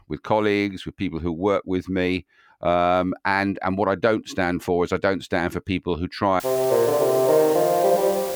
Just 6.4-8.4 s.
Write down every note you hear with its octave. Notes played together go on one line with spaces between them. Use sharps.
C3
A#2
D3
C3
D#3
F3
G3
F3
G3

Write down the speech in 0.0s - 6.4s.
with colleagues, with people who work with me. Um, and and what I don't stand for is I don't stand for people who try